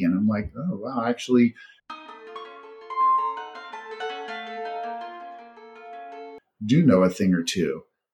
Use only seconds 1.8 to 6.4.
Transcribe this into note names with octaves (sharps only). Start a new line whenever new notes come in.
D#4 D#6
A3 D#6
F4
C#6
C#4
A4
F4
C6
C#4
A4 A#5
D#4 F#5
C4 F5
A3 A5
A4
F#5
C#4
A3 F5
A4
D#4
A#3
F4
C#4
A#3
A4
F4
C#4
A4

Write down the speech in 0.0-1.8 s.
And I'm like, Oh wow, I actually